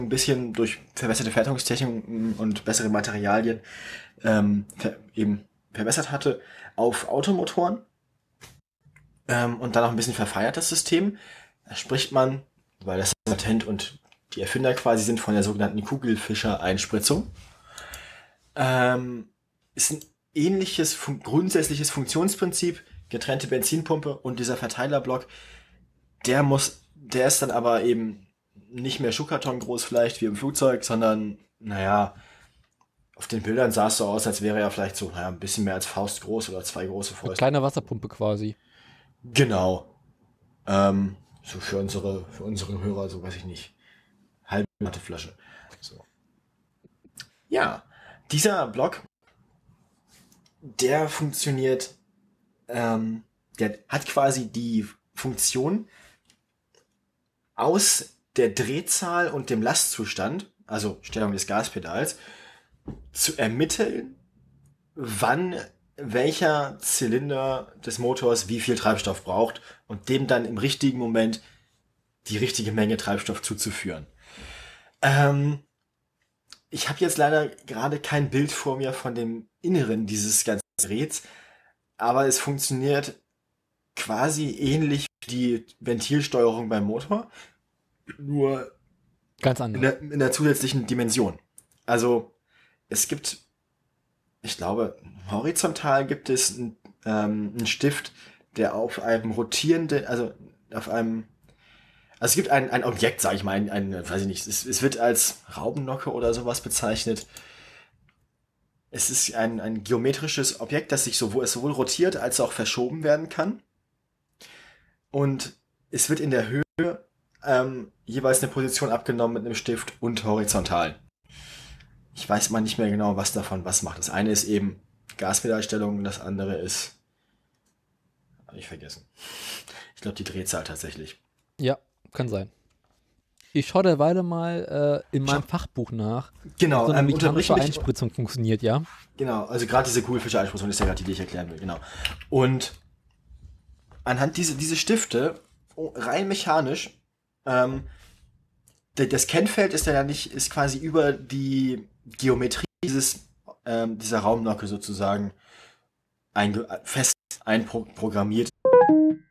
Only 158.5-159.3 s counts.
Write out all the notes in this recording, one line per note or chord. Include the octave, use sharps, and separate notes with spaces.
C5
B4
G#5
D#4